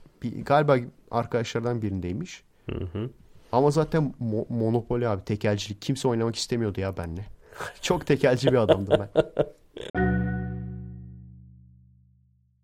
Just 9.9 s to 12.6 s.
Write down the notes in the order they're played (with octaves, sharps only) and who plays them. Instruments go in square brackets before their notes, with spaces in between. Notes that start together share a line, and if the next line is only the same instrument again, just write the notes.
[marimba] D2 B2 F#3 F#4 F#6 A#6